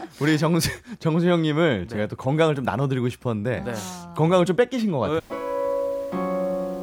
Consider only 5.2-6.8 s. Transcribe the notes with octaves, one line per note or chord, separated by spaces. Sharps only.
C#4 E4 B4 C#5
F3 F#3 C#4 C#6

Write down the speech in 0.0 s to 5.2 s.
우리 정수 정수 형님을 제가 또 건강을 좀 나눠드리고 싶었는데 네. 건강을 좀 뺏기신 것 같아요.